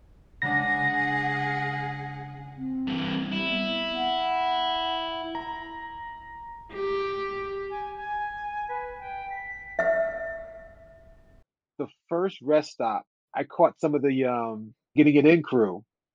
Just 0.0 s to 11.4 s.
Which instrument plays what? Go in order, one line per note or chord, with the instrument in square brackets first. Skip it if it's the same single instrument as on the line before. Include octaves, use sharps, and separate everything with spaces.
[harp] C#3 G#3 D4 [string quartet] G#4 F#5 [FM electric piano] A#6
[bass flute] C4
[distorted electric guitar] G2 E3
[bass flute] G3 [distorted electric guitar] E4
[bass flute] B3
F#5
[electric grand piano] A#5
[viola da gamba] G4
[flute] G#5
G#5
B4
G5
B6
[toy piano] E5 E6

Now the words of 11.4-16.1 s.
the first rest stop, I caught some of the um, getting it in crew